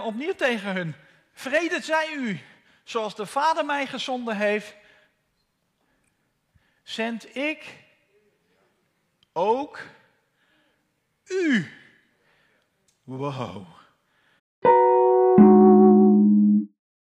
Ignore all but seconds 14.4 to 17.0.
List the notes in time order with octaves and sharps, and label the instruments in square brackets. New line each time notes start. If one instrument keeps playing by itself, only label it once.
[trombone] F#4 [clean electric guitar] B4 A#5
[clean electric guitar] G#3 D4 D#4